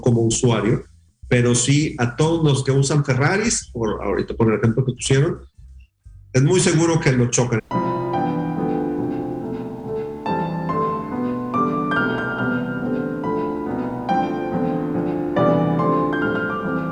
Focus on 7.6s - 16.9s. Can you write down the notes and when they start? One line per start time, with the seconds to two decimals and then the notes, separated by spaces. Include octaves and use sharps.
7.71 C2 C3 F3 B5
8.13 G2 E3 B3 G5
8.56 D2 D3 F3 B3
8.98 D2 C3 F3 C4
9.41 C2 B2 A3
9.84 D2 D3 A3
10.26 F2 E3 G3 C4 A5
10.69 G2 D3 A3 C6
11.11 B2 B3
11.54 E2 D3 G3 D6
11.91 G6
11.96 C2 B2 A3 F6
12.18 G6
12.38 E2 C3 G3 B3 F6
12.82 E2 D3 A3 C4
13.23 D2 D3 F3 A3 B5
13.66 C2 B2 B3
14.09 G2 D3 F3 A3 C4 G5
14.52 E2 D3 F3 C4
14.94 D2 D3 F3
15.36 D2 C3 E3 G3 B3 D5
15.79 D2 D3 F3 C4 C6
16.13 G6
16.22 A2 G3 C4 F6
16.35 F6
16.50 D6
16.64 F2 E3 G3 C4